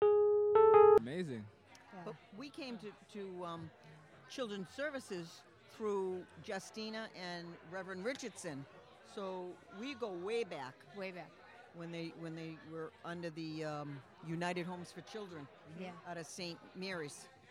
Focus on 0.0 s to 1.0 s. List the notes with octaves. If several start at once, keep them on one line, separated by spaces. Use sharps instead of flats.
G#4
A4
G#4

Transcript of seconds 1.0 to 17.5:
amazing. Yeah. But we came to, to um, Children's Services through Justina and Reverend Richardson. So we go way back. Way back. When they when they were under the um, United Homes for Children Yeah. out of St. Mary's.